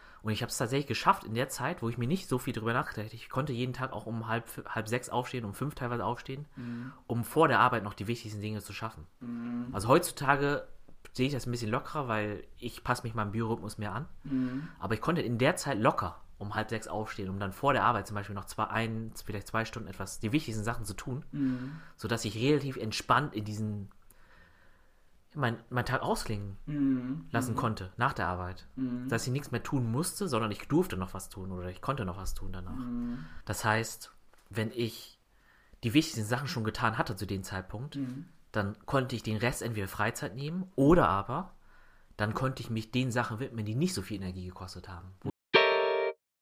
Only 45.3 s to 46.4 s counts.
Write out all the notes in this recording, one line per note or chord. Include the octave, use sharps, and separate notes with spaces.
G4 A4 A#4 C#5 D#5 E5